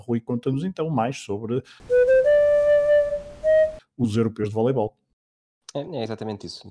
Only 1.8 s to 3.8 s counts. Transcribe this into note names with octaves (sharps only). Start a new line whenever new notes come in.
B4
C5
D5
D#5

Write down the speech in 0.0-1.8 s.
Rui, conta-nos então mais sobre